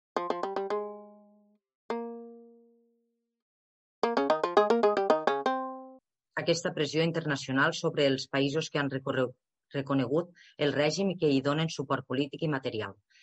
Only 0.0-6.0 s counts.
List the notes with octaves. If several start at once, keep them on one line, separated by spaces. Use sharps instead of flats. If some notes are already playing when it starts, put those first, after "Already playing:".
F3
F3
G3
G3
G#3
A#3
A#3
C#3 C#4
D#3 D#4
F3 F4
G#3 G#4
A#3 A#4
G#3 G#4
G3 G4
D#3 D#4
C#3 C#4
C4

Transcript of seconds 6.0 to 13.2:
aquesta pressió internacional sobre els països que han reconegut el règim i que hi donen suport polític i material